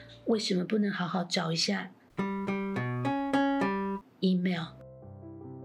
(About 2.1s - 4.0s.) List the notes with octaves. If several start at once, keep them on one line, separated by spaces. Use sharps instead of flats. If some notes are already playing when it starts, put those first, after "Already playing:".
G3
G3
B2
C#4
C#4
G3